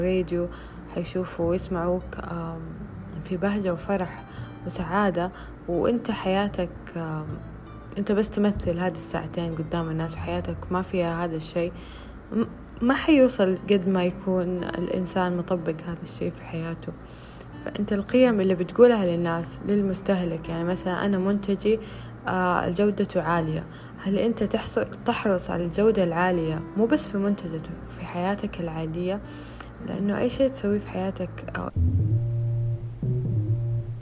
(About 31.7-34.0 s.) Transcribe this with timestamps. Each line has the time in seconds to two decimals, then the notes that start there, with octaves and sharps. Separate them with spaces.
31.76 E2
31.88 F#2
31.99 G#2
32.10 A#2
33.03 B2
33.25 A#2
33.36 G#2
33.47 A#2